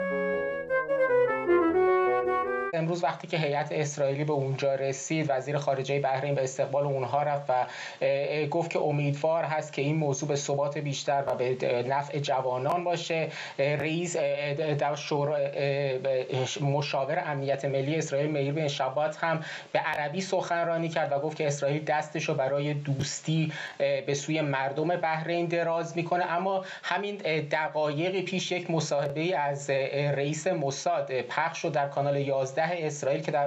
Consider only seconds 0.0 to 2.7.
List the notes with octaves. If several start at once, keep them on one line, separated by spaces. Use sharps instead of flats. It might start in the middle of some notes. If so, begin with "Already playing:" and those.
Already playing: F#3 C#5
C#3
E2
E2
D#3 C5
D#3 C#5
C5
C3 B4
C3 A4
E2 F4
E4
E2
F#4
F#3
B2
E2 F#4
B2 G4